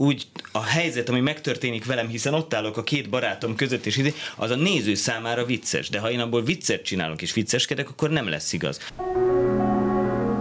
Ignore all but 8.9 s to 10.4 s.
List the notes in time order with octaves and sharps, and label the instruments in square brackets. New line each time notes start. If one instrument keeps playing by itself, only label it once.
[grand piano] F#4
B2
C#4
G#3
F#4
B2
C#4
G#3
A#3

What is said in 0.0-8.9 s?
úgy a helyzet, ami megtörténik velem, hiszen ott állok a két barátom között, és az a néző számára vicces. De ha én abból viccet csinálok és vicceskedek, akkor nem lesz igaz.